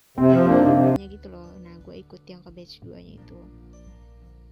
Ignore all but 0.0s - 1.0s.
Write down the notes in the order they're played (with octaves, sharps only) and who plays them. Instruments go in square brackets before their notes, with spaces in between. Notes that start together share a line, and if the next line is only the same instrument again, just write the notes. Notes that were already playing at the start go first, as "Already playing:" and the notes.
[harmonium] C3 [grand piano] C4
[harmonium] F3
[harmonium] A#3 [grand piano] D4
[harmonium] C3 [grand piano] D#4
[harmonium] C3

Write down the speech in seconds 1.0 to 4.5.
nya gitu loh. Nah gue ikut yang ke batch 2 nya itu.